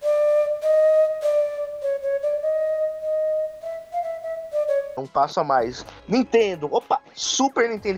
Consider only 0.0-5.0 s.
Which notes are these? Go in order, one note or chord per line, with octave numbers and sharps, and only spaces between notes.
D5
D#5
D5
C#5
C#5
D5
D#5
D#5
E5
F5
E5
E5
D5
C#5